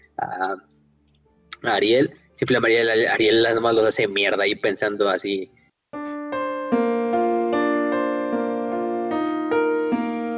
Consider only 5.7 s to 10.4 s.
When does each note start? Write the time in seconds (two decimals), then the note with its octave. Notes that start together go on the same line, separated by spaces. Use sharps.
5.93 D4
6.32 C5
6.72 A#3
7.13 F4
7.53 D4
7.92 C5
8.32 A#3
8.72 F4
9.11 D#4
9.51 A#4
9.92 A#3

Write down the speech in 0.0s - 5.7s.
a, Ariel, simplemente Ariel, Ariel nada más los hace mierda ahí pensando así,